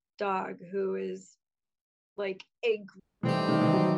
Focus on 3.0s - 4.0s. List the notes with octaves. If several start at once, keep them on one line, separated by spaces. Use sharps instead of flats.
A2 E3 G3 C4 D#4 G4
D#3
E3
F#3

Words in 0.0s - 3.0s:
dog who is like a